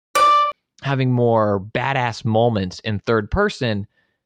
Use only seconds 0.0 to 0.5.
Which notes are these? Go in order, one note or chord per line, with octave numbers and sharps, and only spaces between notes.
D5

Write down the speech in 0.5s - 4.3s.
having more badass moments in third person